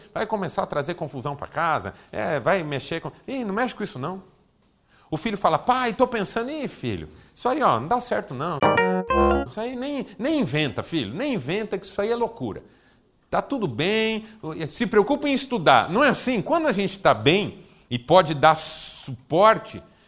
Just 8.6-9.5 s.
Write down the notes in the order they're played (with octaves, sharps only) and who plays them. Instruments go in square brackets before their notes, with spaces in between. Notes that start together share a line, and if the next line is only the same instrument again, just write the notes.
[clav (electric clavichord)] G#2 D#3 G3 [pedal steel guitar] D5
[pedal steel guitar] F#3 [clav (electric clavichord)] A#4
[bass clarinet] C#2 [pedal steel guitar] C5
[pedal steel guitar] C#4 F5